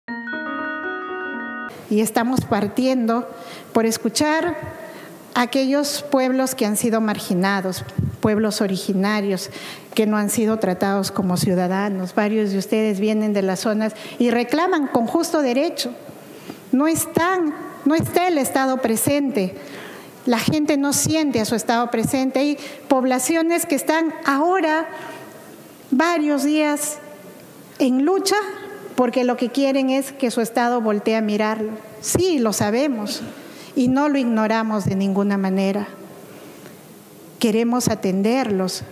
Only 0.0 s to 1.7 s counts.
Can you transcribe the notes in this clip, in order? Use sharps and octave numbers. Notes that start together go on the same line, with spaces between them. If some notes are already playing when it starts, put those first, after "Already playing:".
A#3 A#6
F#6
D#4
C#4 D#6
D#4
F#6
F#4 F#6
D#6
F#4
C#4 F#6
A#3
A#6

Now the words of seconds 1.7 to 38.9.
y estamos partiendo por escuchar a aquellos pueblos que han sido marginados, pueblos originarios que no han sido tratados como ciudadanos. Varios de ustedes vienen de las zonas y reclaman con justo derecho. No están, no está el Estado presente la gente no siente a su estado presente. Hay poblaciones que están ahora varios días en lucha porque lo que quieren es que su estado voltee a mirarlo. Sí, lo sabemos y no lo ignoramos de ninguna manera. Queremos atenderlos,